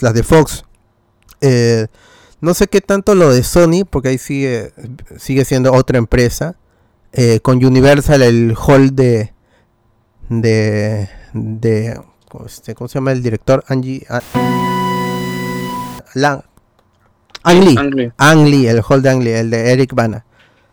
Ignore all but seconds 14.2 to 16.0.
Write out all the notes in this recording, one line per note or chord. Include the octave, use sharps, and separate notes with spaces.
C3 F#3 B3 B5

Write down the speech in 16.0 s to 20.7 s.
Lang, Ang Lee. el hall de Ang Lee, el de Eric Bana.